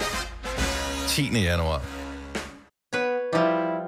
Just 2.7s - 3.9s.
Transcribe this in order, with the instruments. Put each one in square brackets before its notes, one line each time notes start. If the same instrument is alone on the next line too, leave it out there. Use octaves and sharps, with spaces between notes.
[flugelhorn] B3 [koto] B4 C#5
[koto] F3 G3 [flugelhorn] E4